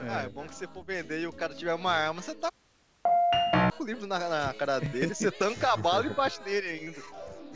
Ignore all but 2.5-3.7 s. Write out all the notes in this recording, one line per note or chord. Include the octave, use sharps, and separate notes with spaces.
F5
F7
B1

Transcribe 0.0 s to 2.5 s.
Ah, é bom que você for vender e o cara tiver uma arma, você tá